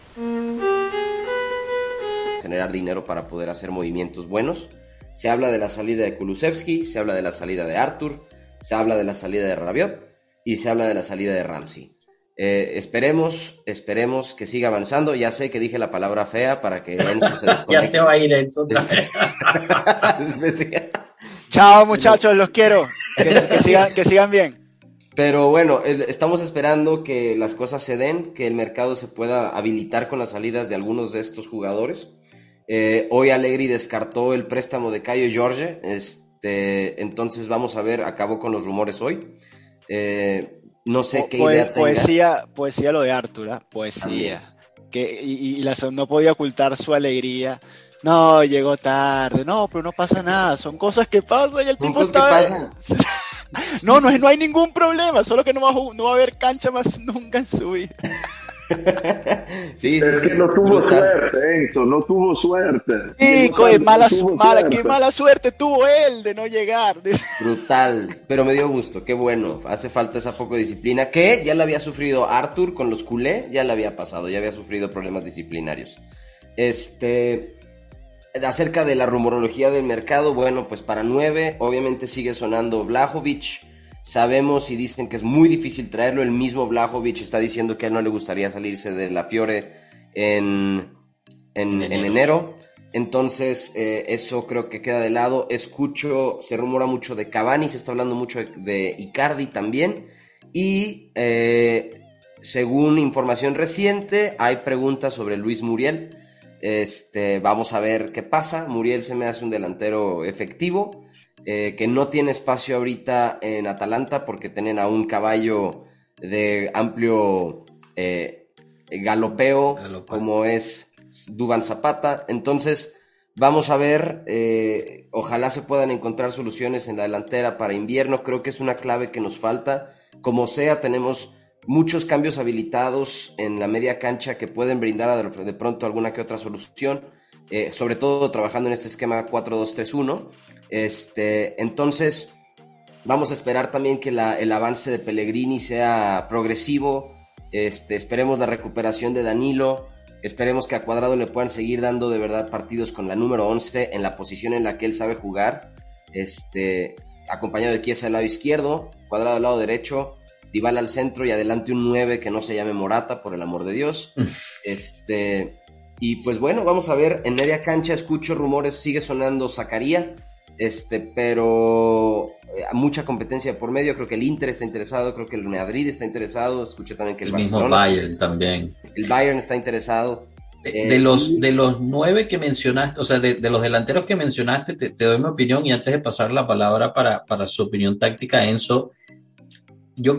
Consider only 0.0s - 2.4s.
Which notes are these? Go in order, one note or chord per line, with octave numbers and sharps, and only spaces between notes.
A#3
G4
G#4
B4
B4
G#4